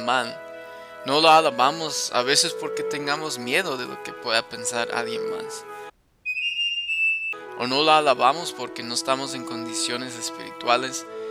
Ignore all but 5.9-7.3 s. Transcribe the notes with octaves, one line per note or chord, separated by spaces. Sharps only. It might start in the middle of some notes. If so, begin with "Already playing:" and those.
D#7
E7
F7
F7
E7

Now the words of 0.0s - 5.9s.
mal. No lo alabamos a veces porque tengamos miedo de lo que pueda pensar alguien más